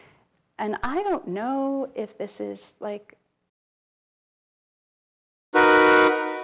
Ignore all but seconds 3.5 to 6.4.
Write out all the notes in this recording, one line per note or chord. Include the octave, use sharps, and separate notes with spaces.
D#4 F#4 A#4 B4